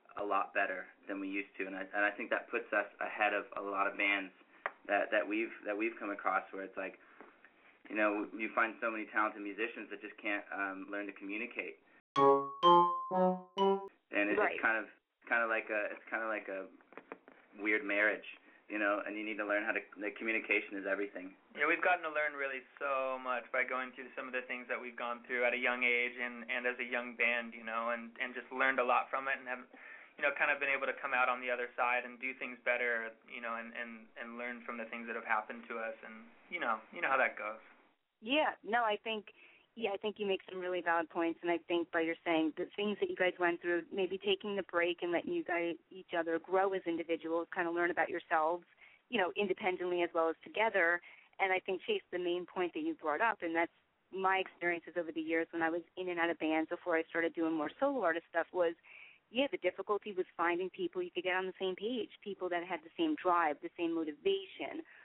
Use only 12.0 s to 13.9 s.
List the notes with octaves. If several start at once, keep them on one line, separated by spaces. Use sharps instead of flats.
C#3 C#6
F3 C6
F#3
G3 B5